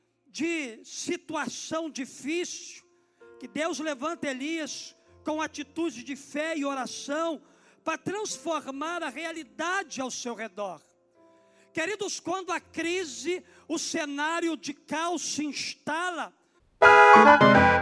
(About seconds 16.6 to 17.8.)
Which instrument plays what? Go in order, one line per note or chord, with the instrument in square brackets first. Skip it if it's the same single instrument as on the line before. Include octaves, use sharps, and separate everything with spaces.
[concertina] G#4 B4 [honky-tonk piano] E5 G#5 F6
[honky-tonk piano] A3 C#6
[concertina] D4 [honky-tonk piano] G#5 B5 F#6
[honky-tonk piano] C3 G#3 D5 [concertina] C6
[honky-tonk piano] F2 [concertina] B4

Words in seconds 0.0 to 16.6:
de situação difícil, que Deus levanta Elias com atitude de fé e oração para transformar a realidade ao seu redor. Queridos, quando a crise, o cenário de caos se instala,